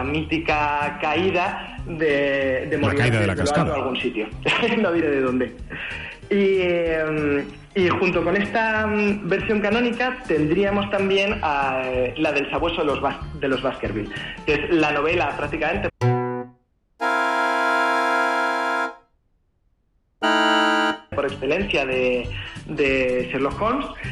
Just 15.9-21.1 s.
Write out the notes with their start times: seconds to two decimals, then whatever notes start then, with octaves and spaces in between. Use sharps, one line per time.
16.01 B2
17.01 C4 E4 A#4 F5 G#5
20.23 A3 D#4 E4 G5 F6 F#6